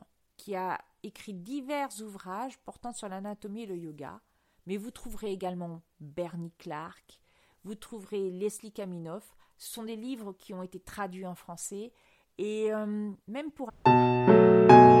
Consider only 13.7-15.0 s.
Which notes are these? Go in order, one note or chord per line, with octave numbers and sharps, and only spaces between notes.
B2 A5
F#3 A3
B2 G#5